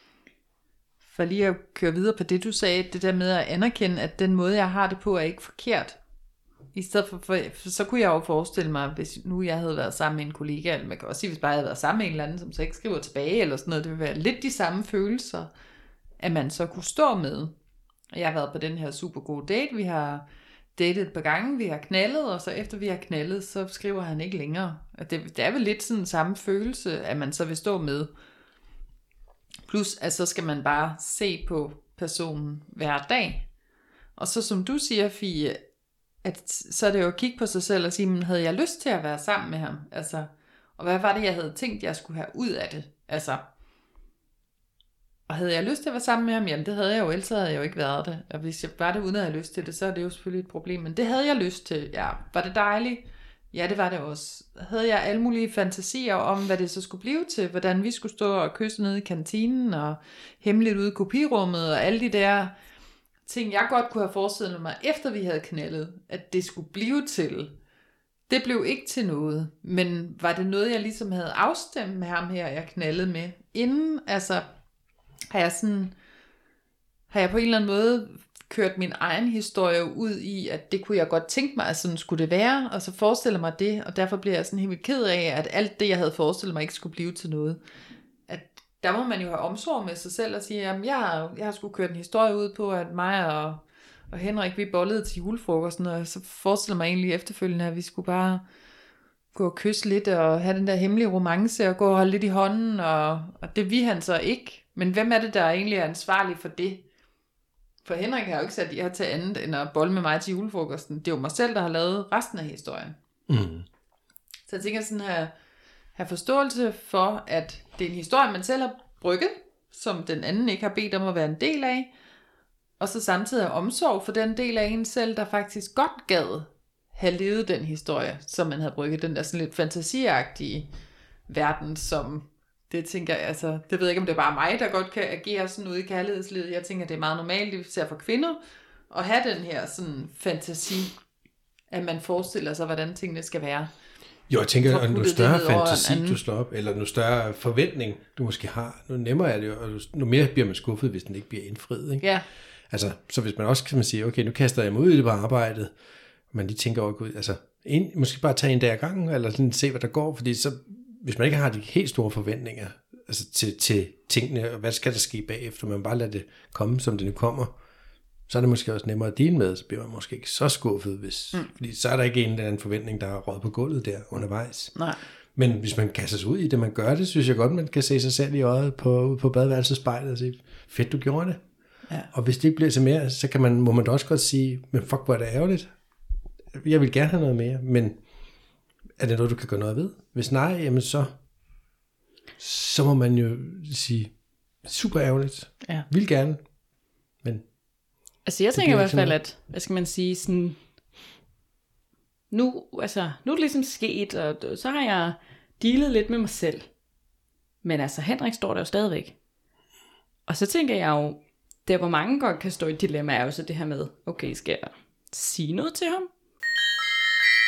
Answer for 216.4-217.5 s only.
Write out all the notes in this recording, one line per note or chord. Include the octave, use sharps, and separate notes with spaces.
A#6
G#6 G7
E6 C7
A6 A#6
G#6 A#6 B6 D7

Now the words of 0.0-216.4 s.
for lige at køre videre på det, du sagde, det der med at anerkende, at den måde, jeg har det på, er ikke forkert. I stedet for, for, for så kunne jeg jo forestille mig, hvis nu jeg havde været sammen med en kollega, eller man kan også sige, hvis bare jeg havde været sammen med en eller anden, som så ikke skriver tilbage, eller sådan noget, det ville være lidt de samme følelser, at man så kunne stå med. Og jeg har været på den her super gode date, vi har datet et par gange, vi har knaldet, og så efter vi har knaldet, så skriver han ikke længere. Og det, det er vel lidt sådan samme følelse, at man så vil stå med. Plus, at så skal man bare se på personen hver dag. Og så som du siger, Fie, at så er det jo at kigge på sig selv og sige, men havde jeg lyst til at være sammen med ham? Altså, og hvad var det, jeg havde tænkt, jeg skulle have ud af det? Altså, og havde jeg lyst til at være sammen med ham? Jamen det havde jeg jo, ellers havde jeg jo ikke været det. Og hvis jeg var det uden at have lyst til det, så er det jo selvfølgelig et problem. Men det havde jeg lyst til, ja. Var det dejligt? Ja, det var det også. Havde jeg alle mulige fantasier om, hvad det så skulle blive til? Hvordan vi skulle stå og kysse nede i kantinen, og hemmeligt ude i kopirummet, og alle de der ting, jeg godt kunne have forestillet mig, efter vi havde knaldet, at det skulle blive til. Det blev ikke til noget, men var det noget, jeg ligesom havde afstemt med ham her, jeg knaldede med, inden, altså, har jeg sådan, har jeg på en eller anden måde kørt min egen historie ud i, at det kunne jeg godt tænke mig, at sådan skulle det være, og så forestiller mig det, og derfor bliver jeg sådan helt ked af, at alt det, jeg havde forestillet mig, ikke skulle blive til noget. At der må man jo have omsorg med sig selv og sige, at jeg, har- jeg har sgu kørt en historie ud på, at mig og, og Henrik, vi bollede til julefrokosten, og så forestiller mig egentlig efterfølgende, at vi skulle bare gå og kysse lidt, og have den der hemmelige romance, og gå og holde lidt i hånden, og, og det vi han så ikke. Men hvem er det, der egentlig er ansvarlig for det? For Henrik har jo ikke sat jer til andet, end at bolle med mig til julefrokosten. Det er jo mig selv, der har lavet resten af historien. Mm. Så jeg tænker sådan her, have forståelse for, at det er en historie, man selv har brygget, som den anden ikke har bedt om at være en del af, og så samtidig have omsorg for den del af en selv, der faktisk godt gad have levet den historie, som man havde brygget, den der sådan lidt fantasiagtige verden, som det tænker jeg, altså, det ved jeg ikke, om det er bare mig, der godt kan agere sådan ude i kærlighedslivet. Jeg tænker, det er meget normalt, især for kvinder, at have den her sådan fantasi, at man forestiller sig, hvordan tingene skal være. Jo, jeg tænker, at nu større det fantasi du slår op, eller nu større forventning du måske har, nu nemmere er det jo, og nu mere bliver man skuffet, hvis den ikke bliver indfriet. Ikke? Ja, Altså, så hvis man også kan man sige, okay, nu kaster jeg mig ud i det på arbejdet, og man lige tænker over, altså, en, måske bare tage en dag ad gangen, eller sådan se, hvad der går, fordi så, hvis man ikke har de helt store forventninger altså til, til tingene, og hvad skal der ske bagefter, man bare lader det komme, som det nu kommer, så er det måske også nemmere at dele med, så bliver man måske ikke så skuffet, hvis, mm. fordi så er der ikke en eller anden forventning, der er råd på gulvet der undervejs. nej. Men hvis man kaster sig ud i det, man gør det, synes jeg godt, man kan se sig selv i øjet på, på badeværelsespejlet og sige, fedt, du gjorde det. Ja. Og hvis det ikke bliver til mere, så kan man, må man da også godt sige, men fuck, hvor er det ærgerligt. Jeg vil gerne have noget mere, men er det noget, du kan gøre noget ved? Hvis nej, jamen så, så må man jo sige, super ærgerligt. Ja. Vil gerne, men Altså jeg tænker i hvert fald, at, hvad skal man sige, sådan, nu, altså, nu er det ligesom sket, og så har jeg dealet lidt med mig selv. Men altså, Henrik står der jo stadigvæk. Og så tænker jeg jo, der hvor mange godt kan stå i dilemma, er jo så det her med, okay, skal jeg sige noget til ham?